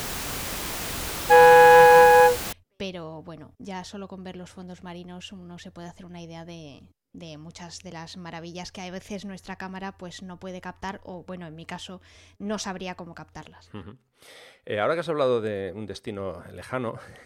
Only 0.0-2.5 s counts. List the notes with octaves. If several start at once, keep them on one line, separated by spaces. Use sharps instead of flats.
B4 G#5